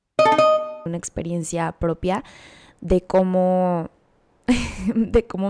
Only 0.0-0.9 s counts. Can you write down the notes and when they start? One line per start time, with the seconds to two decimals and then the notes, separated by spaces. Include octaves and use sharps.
0.19 D#5
0.25 A4
0.32 D#4
0.38 D#5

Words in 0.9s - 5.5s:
una experiencia propia, de cómo de cómo